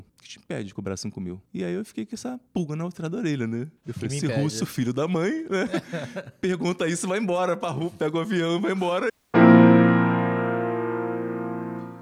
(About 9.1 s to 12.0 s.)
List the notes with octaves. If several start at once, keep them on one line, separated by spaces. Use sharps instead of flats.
A#2 F3 A#3 C4 E4 A#4